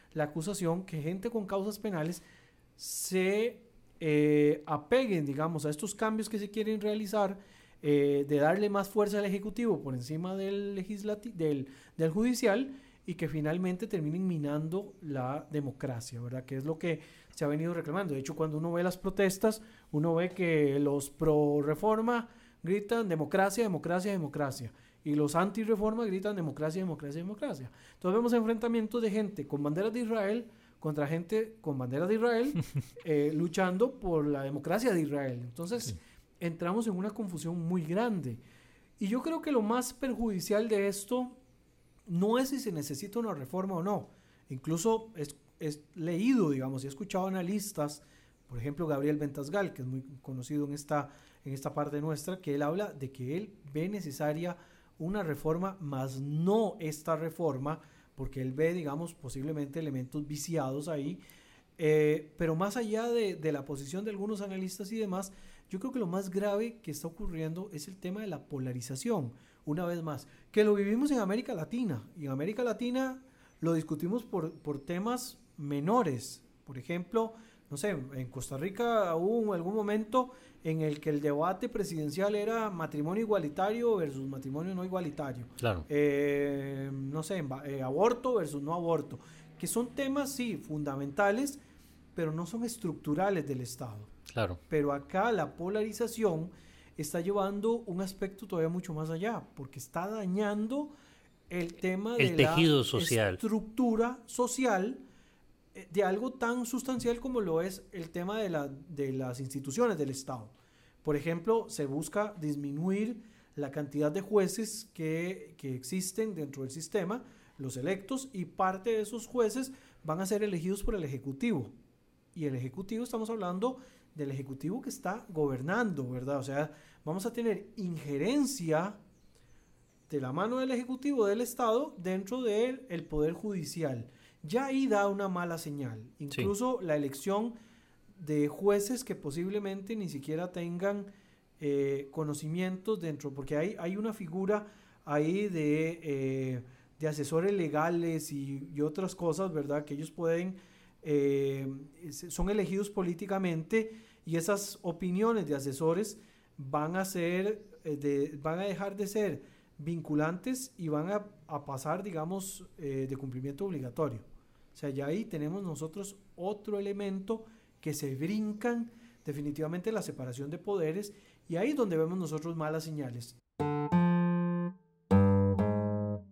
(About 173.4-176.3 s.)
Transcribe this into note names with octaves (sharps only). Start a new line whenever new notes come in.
D3
F3
G2
G#2